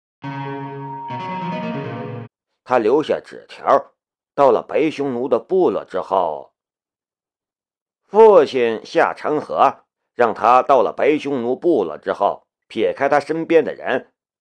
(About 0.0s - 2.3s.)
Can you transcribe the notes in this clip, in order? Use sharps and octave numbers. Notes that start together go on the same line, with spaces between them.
C#3 A#5
G#4
A#5
A#5
B2 A#5
F#3
F#3 A#5
F3
B3 D#5
A#3
C#3 G#4
A#2
B4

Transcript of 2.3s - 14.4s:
他留下纸条，到了白匈奴的部落之后，父亲下长河，让他到了白匈奴部落之后，撇开他身边的人，